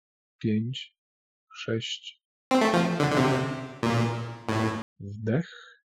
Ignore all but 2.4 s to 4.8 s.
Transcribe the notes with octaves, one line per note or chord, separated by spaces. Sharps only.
C4
A3
F3
D3
D3
C3
A#2
A2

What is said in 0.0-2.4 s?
pięć, sześć,